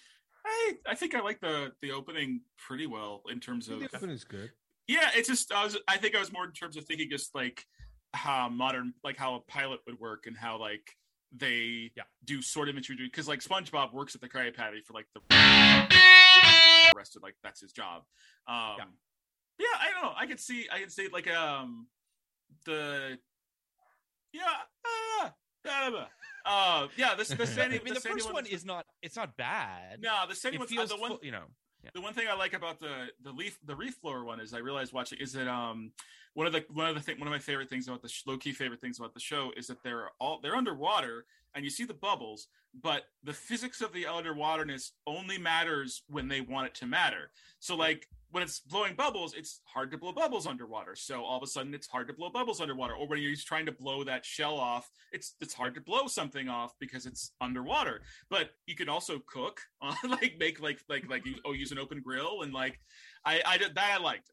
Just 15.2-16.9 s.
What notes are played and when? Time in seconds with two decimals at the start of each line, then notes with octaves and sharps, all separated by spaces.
15.31 C#2
15.92 F#4
16.45 E4